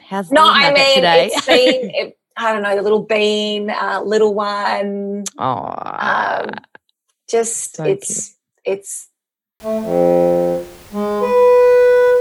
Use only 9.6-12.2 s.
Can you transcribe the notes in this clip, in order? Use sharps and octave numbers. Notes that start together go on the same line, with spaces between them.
A3
F2
G#3
B4